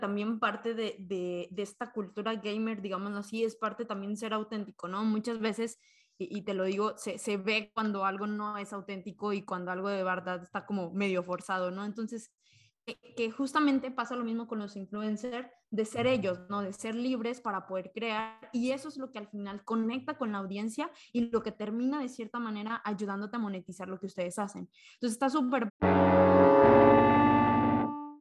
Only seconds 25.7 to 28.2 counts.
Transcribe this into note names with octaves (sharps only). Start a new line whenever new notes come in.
F#2 A2 C#3 D4
G1 A#2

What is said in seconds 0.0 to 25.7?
también parte de, de, de esta cultura gamer, digámoslo así, es parte también ser auténtico, ¿no? Muchas veces y, te lo digo, se, se, ve cuando algo no es auténtico y cuando algo de verdad está como medio forzado, ¿no? Entonces, que, justamente pasa lo mismo con los influencers, de ser ellos, ¿no? De ser libres para poder crear y eso es lo que al final conecta con la audiencia y lo que termina de cierta manera ayudándote a monetizar lo que ustedes hacen. Entonces está súper